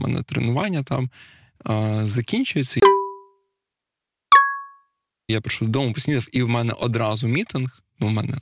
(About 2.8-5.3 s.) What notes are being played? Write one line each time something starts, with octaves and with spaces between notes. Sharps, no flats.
G4 B5
C#6 G#6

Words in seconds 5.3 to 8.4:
я прийшов додому, поснідав, і в мене одразу мітинг. бо в мене